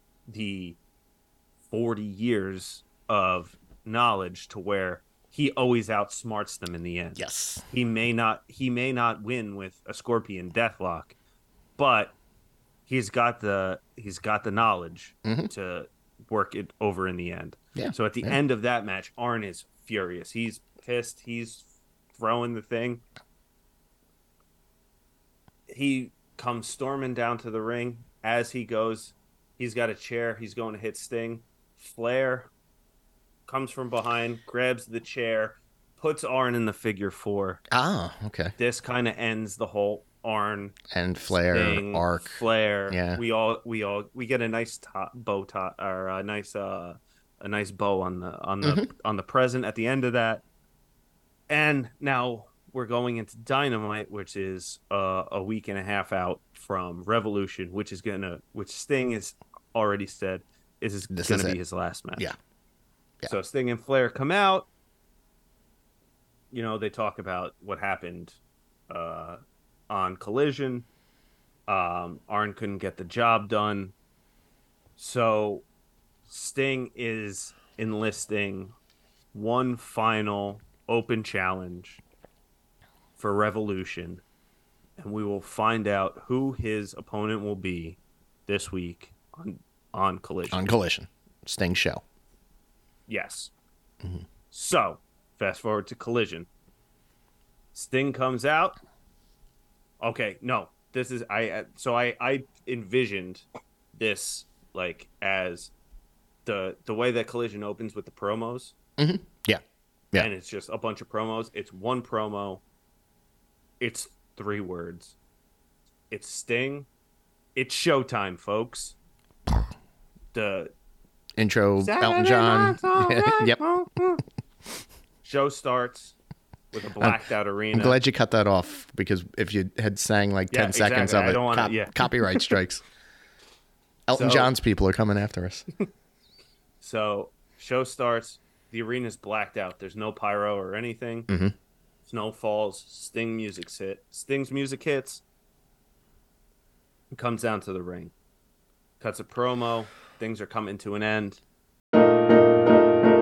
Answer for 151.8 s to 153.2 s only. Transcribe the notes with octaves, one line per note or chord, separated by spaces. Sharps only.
A#2 A3 D#4 A#4
A#2 A3 D#4 A#4
A#2 A3 D#4 A#4
A#2 A3 D#4 A#4